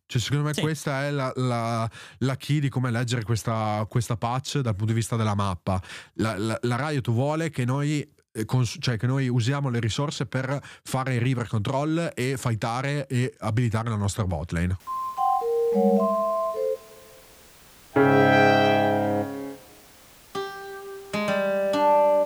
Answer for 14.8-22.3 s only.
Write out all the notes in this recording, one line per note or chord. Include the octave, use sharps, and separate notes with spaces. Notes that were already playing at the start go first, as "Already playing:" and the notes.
C6
F#5 G5 C6
A#4
G3 G#3 A#4 C#5 F#5
E5 C6
A4 C5
G#2 C#3 G#4 E5 G5
G4
G#3
G3
D4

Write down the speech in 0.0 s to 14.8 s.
Cioè, secondo me Sì. questa è la, la- la key di come leggere questa, questa patch dal punto di vista della mappa. La, la, la Riot vuole che noi, eh, cons- cioè che noi usiamo le risorse per fare river control e fightare e abilitare la nostra botlane.